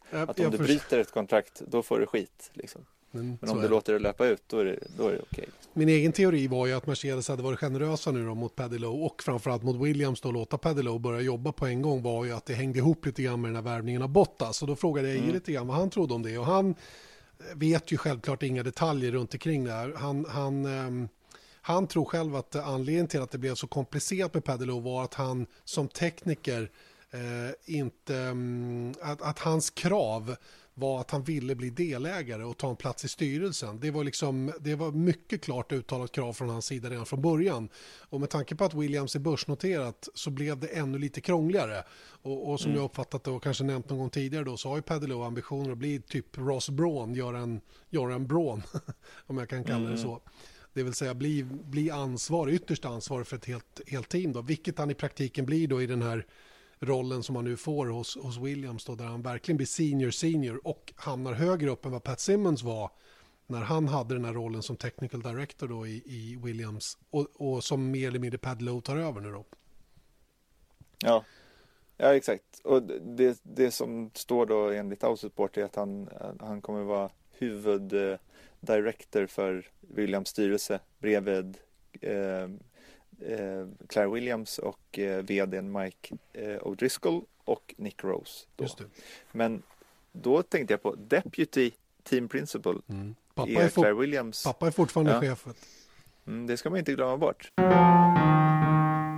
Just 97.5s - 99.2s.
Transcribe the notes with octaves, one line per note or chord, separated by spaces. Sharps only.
F#3
F3
D#3
D#3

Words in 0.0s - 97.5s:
Att om du bryter ett kontrakt, då får du skit. Liksom. Men, Men om du låter det löpa ut, då är det, då är det okej. Okay. Min egen teori var ju att Mercedes hade varit generösa nu då mot Paddy Lowe och framförallt mot Williams då och låta Paddy Lowe börja jobba på en gång var ju att det hängde ihop lite grann med den här värvningen av Bottas. Och då frågade jag mm. lite grann vad han trodde om det och han vet ju självklart inga detaljer runt omkring det här. Han, han, um, han tror själv att anledningen till att det blev så komplicerat med Paddy Lowe var att han som tekniker eh, inte, um, att, att, hans krav var att han ville bli delägare och ta en plats i styrelsen. Det var, liksom, det var mycket klart uttalat krav från hans sida redan från början. Och med tanke på att Williams är börsnoterat så blev det ännu lite krångligare. Och, och som mm. jag uppfattat det och kanske nämnt någon gång tidigare då så har ju Paddy ambitioner att bli typ Ross Braun, göra en, göra en Braun, om jag kan kalla det mm. så. Det vill säga bli, bli ansvarig, ytterst ansvarig för ett helt, helt team då, vilket han i praktiken blir då i den här rollen som han nu får hos, hos Williams då, där han verkligen blir senior senior och hamnar högre upp än vad Pat Simmons var när han hade den här rollen som technical director då i, i Williams och, och som mer eller mindre Pad Lowe tar över nu då. Ja, ja exakt. Och det, det som står då enligt Outsupport är att han, han kommer vara huvuddirector för Williams styrelse bredvid eh, Claire Williams och eh, vdn Mike eh, O'Driscoll och Nick Rose. Då. Men då tänkte jag på Deputy Team Principal. Mm. Pappa, är, är Claire Williams. pappa är fortfarande ja. chef. Mm, det ska man inte glömma bort.